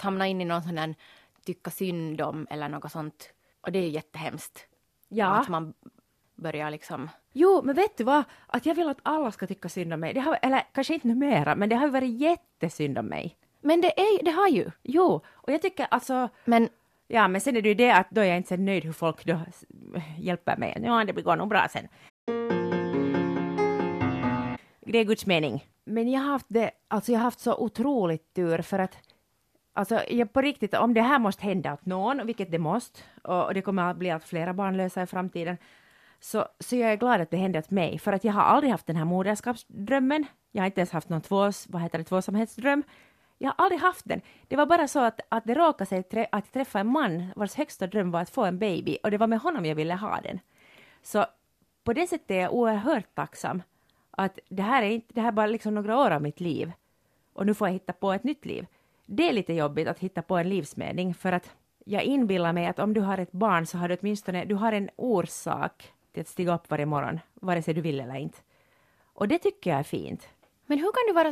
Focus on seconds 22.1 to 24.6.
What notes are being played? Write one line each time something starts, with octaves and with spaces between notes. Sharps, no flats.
A#3
F3
F3
C#3
F3
F3
G#4
F3
C2
B2